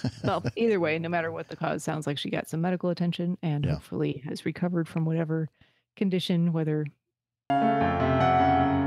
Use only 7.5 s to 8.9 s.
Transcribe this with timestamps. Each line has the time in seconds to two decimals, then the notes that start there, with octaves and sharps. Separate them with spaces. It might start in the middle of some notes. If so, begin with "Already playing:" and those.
Already playing: C#3 F5
7.62 A3
7.81 F2
8.00 C3
8.19 F2 F#5
8.39 C#3
8.59 F#2